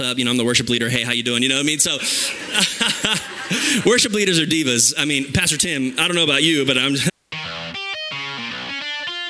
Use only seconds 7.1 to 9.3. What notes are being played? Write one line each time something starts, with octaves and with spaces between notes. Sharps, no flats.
D#3
E2
G4
D#5
C#3
A#2
B1
C#4
D4
F4